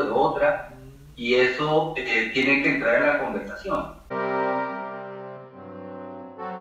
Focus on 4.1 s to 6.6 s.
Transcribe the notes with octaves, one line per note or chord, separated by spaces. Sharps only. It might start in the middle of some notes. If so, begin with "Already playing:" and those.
Already playing: C3 G3 C4 G4 A#4
C3 G3 C4
G2 F#3 C4
F#3 C4 F#4 A4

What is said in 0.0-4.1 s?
de otra, y eso eh, tiene que entrar en la conversación.